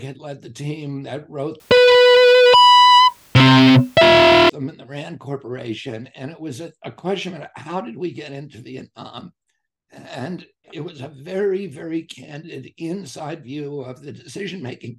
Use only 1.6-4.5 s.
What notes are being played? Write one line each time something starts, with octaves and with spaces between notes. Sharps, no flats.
B4
B5
C3 C4
F4 E5